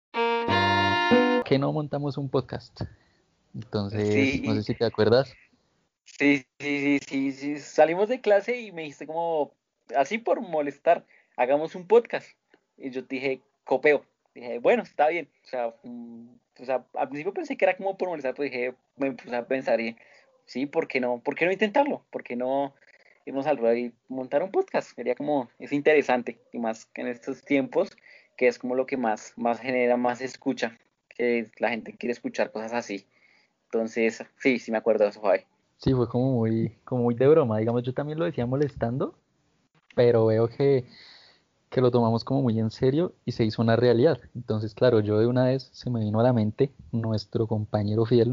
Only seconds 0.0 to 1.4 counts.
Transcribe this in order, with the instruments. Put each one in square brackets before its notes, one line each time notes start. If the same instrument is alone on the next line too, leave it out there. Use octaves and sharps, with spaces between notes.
[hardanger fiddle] A#3
[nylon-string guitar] G2 [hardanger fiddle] F4 A#5
[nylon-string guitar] B3 D4